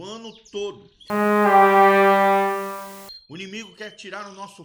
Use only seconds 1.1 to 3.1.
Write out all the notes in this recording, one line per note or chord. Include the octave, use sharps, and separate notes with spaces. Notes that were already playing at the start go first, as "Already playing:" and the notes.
Already playing: G#3
G3 G4